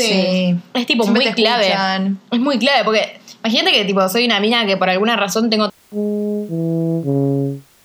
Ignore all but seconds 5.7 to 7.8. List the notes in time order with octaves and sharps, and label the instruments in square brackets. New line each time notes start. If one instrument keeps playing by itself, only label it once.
[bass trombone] G#3
E3
C#3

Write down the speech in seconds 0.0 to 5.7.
Sí. Es tipo Siempre muy clave. escuchan. Es muy clave porque imagínate que tipo soy una mina que por alguna razón tengo